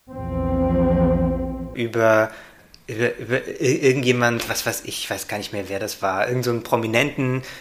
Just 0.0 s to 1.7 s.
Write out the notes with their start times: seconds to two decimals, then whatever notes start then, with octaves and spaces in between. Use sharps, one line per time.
0.11 A#1 E2 F3 C4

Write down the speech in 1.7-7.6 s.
über über, über irgendjemand, was weiß ich, weiß gar nicht mehr, wer das war, irgend so einen Prominenten,